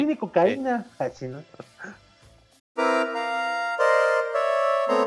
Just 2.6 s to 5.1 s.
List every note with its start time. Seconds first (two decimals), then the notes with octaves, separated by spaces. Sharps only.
2.78 C4 E4 A#4 B4 A#5 D6
3.15 F5 A#5
3.79 A#4 C5 D5 D#5 C6
4.34 C#5 D5 E5
4.89 A3 B3 C4 C#5 A#5 C6